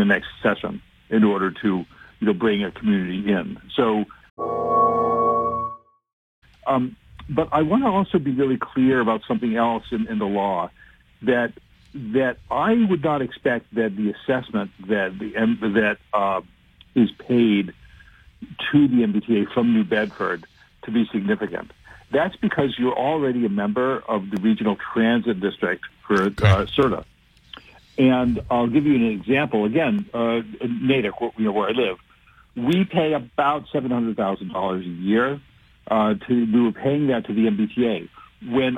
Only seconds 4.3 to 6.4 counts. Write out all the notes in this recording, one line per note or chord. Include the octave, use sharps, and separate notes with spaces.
E2 A#2 C#6